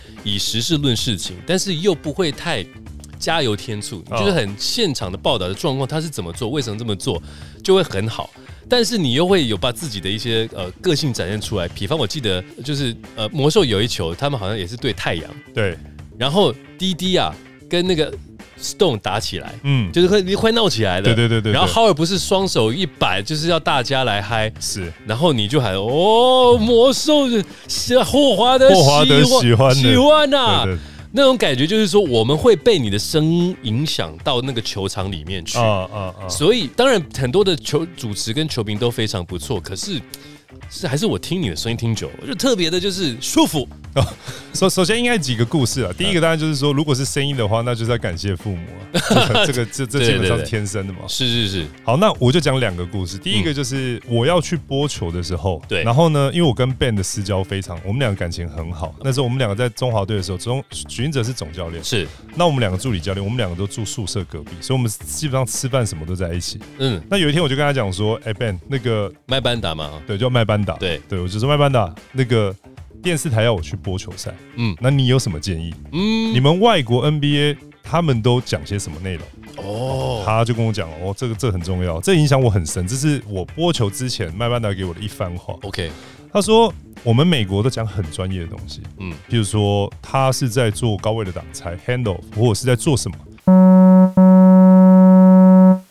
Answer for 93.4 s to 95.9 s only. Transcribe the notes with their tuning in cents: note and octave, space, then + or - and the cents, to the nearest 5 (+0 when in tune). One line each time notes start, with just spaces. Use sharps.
F#3 +10
F#3 +15